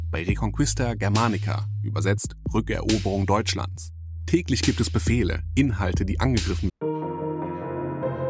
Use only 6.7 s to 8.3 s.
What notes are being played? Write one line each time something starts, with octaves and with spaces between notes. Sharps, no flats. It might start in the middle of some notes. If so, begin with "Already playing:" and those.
D#3 A#4
F2
D#3
F2
F#1
F#1
F1 C5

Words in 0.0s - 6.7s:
bei Reconquista Germanica, übersetzt Rückeroberung Deutschlands. Täglich gibt es Befehle, Inhalte, die angegriffen